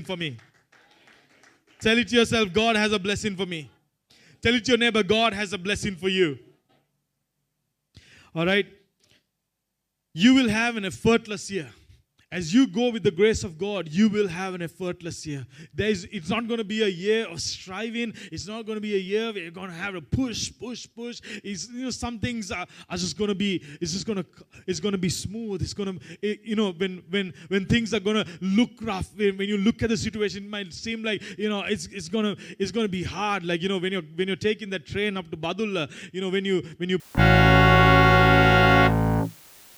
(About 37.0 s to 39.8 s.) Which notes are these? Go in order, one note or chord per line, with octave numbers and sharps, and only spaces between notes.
A1 C#4 F#4 F5